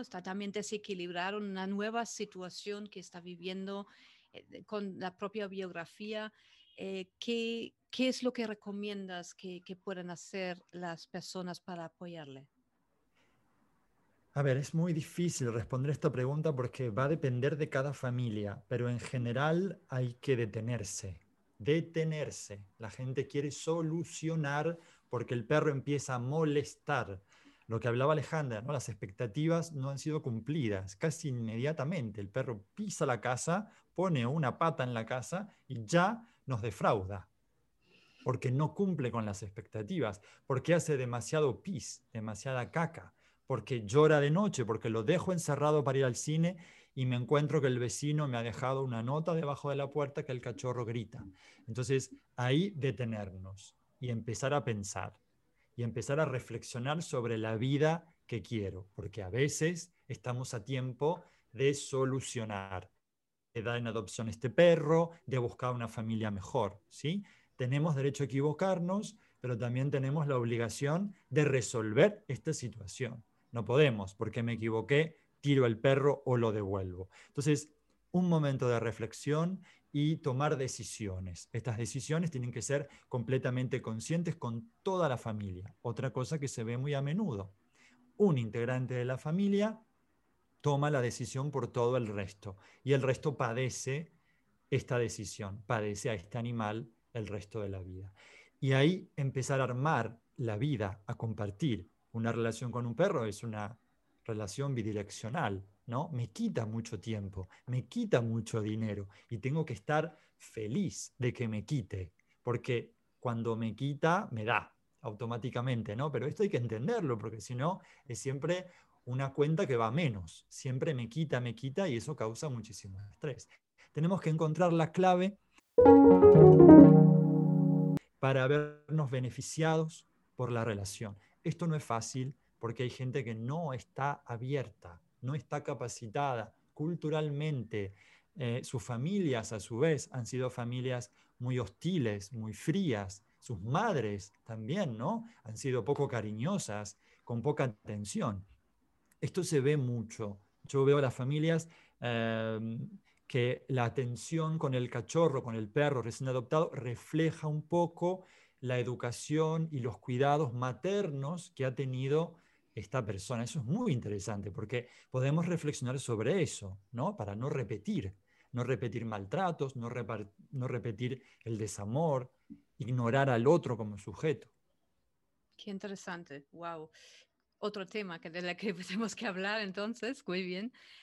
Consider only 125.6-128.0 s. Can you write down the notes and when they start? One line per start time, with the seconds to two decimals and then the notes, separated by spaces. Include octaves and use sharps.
125.78 B4
125.85 C#4 A#4
126.04 A#4
126.11 F#3
126.22 G#4
126.35 D#3 G#4
126.41 F#4
126.59 D#3 F4
126.68 D#4
126.78 C#4
126.84 D#3